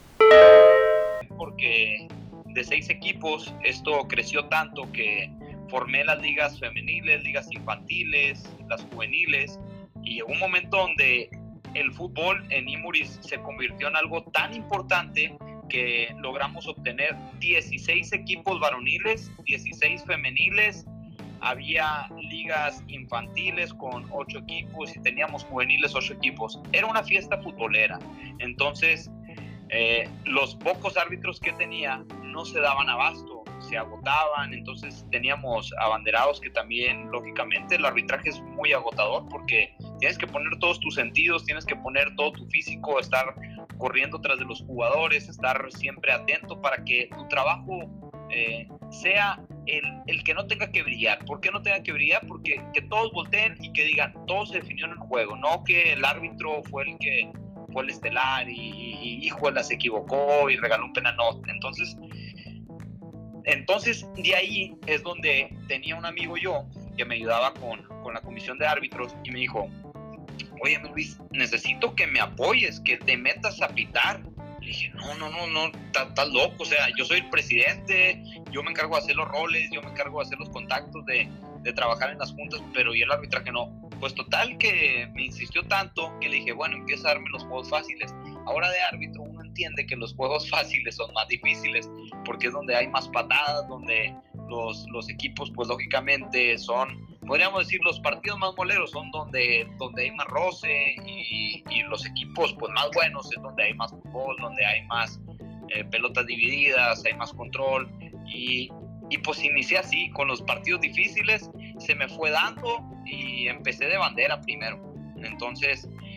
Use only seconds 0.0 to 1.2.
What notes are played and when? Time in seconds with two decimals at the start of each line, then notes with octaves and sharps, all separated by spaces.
0.21 A4
0.31 D#5
0.42 C5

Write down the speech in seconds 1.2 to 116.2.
Porque de seis equipos esto creció tanto que formé las ligas femeniles, ligas infantiles, las juveniles y llegó un momento donde el fútbol en Imuris se convirtió en algo tan importante que logramos obtener 16 equipos varoniles, 16 femeniles, había ligas infantiles con 8 equipos y teníamos juveniles 8 equipos. Era una fiesta futbolera. Entonces, eh, los pocos árbitros que tenía no se daban abasto, se agotaban, entonces teníamos abanderados que también, lógicamente, el arbitraje es muy agotador porque tienes que poner todos tus sentidos, tienes que poner todo tu físico, estar corriendo tras de los jugadores, estar siempre atento para que tu trabajo eh, sea el, el, que no tenga que brillar. ¿Por qué no tenga que brillar? Porque que todos volteen y que digan, todo se definió en el juego, no que el árbitro fue el que fue el estelar y, y la se equivocó y regaló un penal. Entonces, entonces de ahí es donde tenía un amigo yo que me ayudaba con, con la comisión de árbitros y me dijo, oye Luis, necesito que me apoyes, que te metas a pitar dije, no, no, no, no, estás loco, o sea, yo soy el presidente, yo me encargo de hacer los roles, yo me encargo de hacer los contactos, de, de trabajar en las juntas, pero y el arbitraje no. Pues total que me insistió tanto que le dije, bueno, empieza a darme los juegos fáciles. Ahora de árbitro entiende que los juegos fáciles son más difíciles, porque es donde hay más patadas, donde los, los equipos, pues lógicamente son podríamos decir los partidos más moleros son donde, donde hay más roce y, los equipos pues más buenos es donde hay más fútbol, donde hay más eh, pelotas divididas, hay más control y, y pues inicié así con los partidos difíciles, se me fue dando y empecé de bandera primero. Entonces